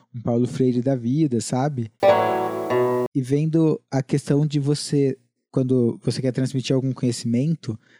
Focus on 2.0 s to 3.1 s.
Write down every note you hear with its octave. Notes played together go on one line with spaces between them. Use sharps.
G3
A2 E3 F#3
B2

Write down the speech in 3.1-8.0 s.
E vendo a questão de você quando você quer transmitir algum conhecimento,